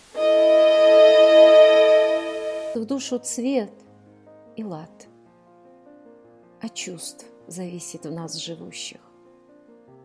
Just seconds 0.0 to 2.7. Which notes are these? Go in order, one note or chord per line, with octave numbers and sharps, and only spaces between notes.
E4 A4 D#5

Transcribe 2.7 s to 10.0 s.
в душу цвет и лад– от чувств зависит в нас живущих.